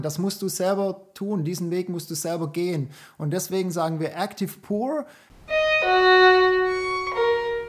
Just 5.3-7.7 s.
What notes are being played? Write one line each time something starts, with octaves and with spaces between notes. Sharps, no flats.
D#5
F#4
C#6
A#4